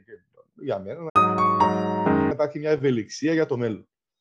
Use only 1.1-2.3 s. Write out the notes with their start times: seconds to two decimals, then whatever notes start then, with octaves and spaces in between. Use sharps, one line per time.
1.15 G#2 F#3 D#6
1.38 C#6
1.60 G#2 F#3 A#5
2.06 F#2 D#3 G#3